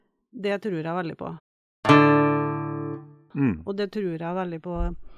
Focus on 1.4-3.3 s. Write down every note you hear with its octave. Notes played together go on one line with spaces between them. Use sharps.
A2 D3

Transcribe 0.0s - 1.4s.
det tror jeg veldig på.